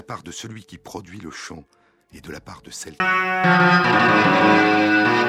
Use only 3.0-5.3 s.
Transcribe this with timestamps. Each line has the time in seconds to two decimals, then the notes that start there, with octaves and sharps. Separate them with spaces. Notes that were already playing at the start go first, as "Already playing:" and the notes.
Already playing: F#3
3.44 F3
3.60 F3
3.84 A#2
3.93 G#2
3.99 A#2
4.08 G#2
4.24 F#2
4.41 G#2
5.05 A#2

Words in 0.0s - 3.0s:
part de celui qui produit le chant et de la part de celle